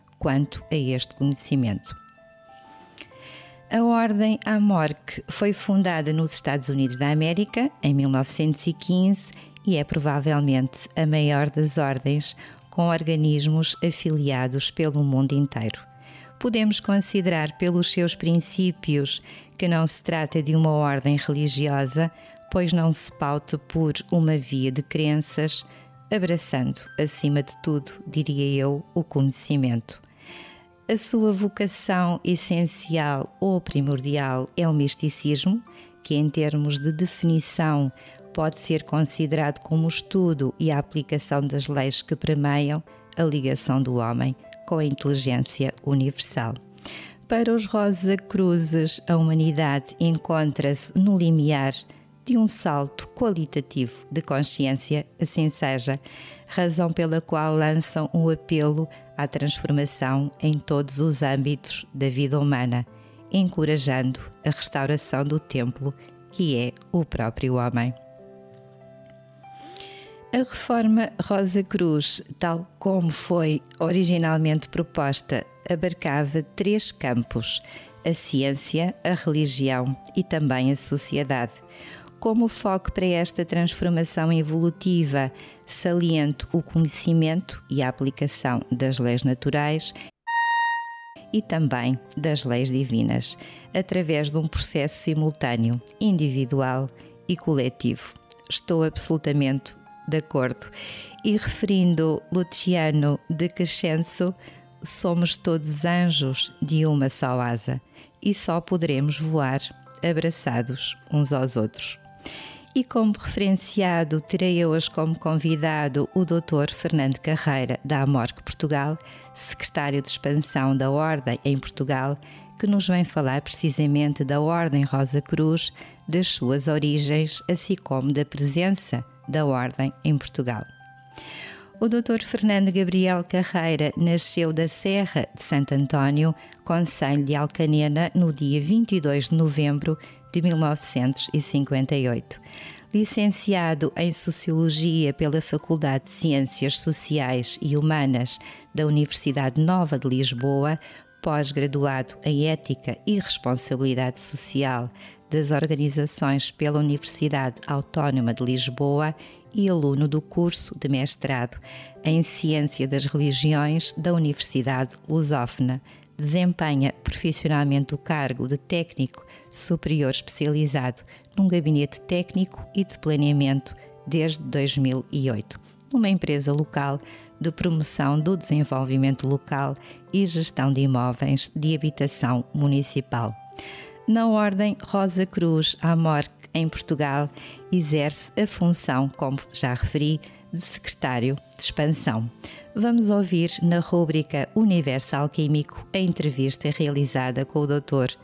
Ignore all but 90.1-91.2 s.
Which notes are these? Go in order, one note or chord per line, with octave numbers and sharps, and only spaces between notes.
A#5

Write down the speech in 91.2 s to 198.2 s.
e também das leis divinas, através de um processo simultâneo, individual e coletivo. Estou absolutamente de acordo. E referindo Luciano de Crescenzo, somos todos anjos de uma só asa e só poderemos voar abraçados uns aos outros. E como referenciado, terei hoje como convidado o Dr. Fernando Carreira, da Amorque Portugal, secretário de expansão da Ordem em Portugal, que nos vem falar precisamente da Ordem Rosa Cruz, das suas origens, assim como da presença da Ordem em Portugal. O Dr. Fernando Gabriel Carreira nasceu da Serra de Santo António, Conselho de Alcanena, no dia 22 de novembro de 1958. Licenciado em Sociologia pela Faculdade de Ciências Sociais e Humanas da Universidade Nova de Lisboa, pós-graduado em Ética e Responsabilidade Social das Organizações pela Universidade Autónoma de Lisboa e aluno do curso de mestrado em Ciência das Religiões da Universidade Lusófona. Desempenha profissionalmente o cargo de técnico superior especializado num gabinete técnico e de planeamento desde 2008, numa empresa local de promoção do desenvolvimento local e gestão de imóveis de habitação municipal. Na Ordem Rosa Cruz Amorque em Portugal, exerce a função, como já referi, de secretário de expansão. Vamos ouvir na rúbrica Universo Alquímico a entrevista realizada com o Dr.